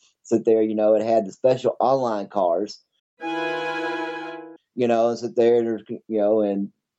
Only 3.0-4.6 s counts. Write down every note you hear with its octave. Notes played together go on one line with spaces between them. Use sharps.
D#3 E4 F4 B4 G#5